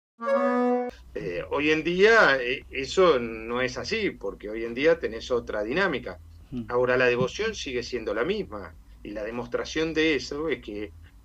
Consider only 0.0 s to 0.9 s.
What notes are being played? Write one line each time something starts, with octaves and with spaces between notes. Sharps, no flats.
A#3
C#5
B3